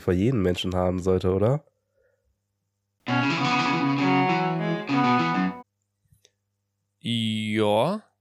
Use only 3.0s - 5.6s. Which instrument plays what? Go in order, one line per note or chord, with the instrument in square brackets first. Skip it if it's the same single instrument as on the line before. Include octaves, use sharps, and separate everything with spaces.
[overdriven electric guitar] B2 [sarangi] C#4
[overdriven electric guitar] C#3
E3
[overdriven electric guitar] C#3 [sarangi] B3
[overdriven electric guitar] E3
C#3
E3
C#3
E3
C#3
[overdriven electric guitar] C#3 [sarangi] F#3
[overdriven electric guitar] E3
[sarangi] G#3
[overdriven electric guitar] C#3 [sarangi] B3
[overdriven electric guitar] B2
E3
F#2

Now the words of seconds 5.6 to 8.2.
Ja,